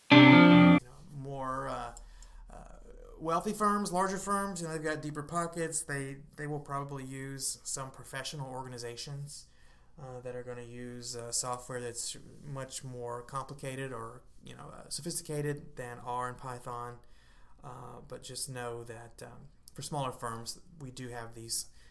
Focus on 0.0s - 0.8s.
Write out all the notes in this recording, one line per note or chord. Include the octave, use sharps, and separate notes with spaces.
C3 D4
F3
F2